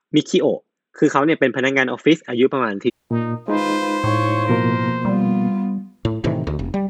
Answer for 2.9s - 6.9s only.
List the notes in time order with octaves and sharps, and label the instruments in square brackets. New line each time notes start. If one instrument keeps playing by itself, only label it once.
[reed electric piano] A#2 [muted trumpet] D#4
[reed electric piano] G#3 D#4 [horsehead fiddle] F4 B4 [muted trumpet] C5
[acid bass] A2 [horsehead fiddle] F4 C#5
[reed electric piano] B2 F3 A#3 [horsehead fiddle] A#4
[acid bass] G3 [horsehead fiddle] B3 F4
[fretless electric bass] A2
A2 C3 D#3 E3
D2
F1
G3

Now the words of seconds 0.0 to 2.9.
มิคิโอะคือเขาเนี่ยเป็นพนักงานออฟฟิศอายุประมาณ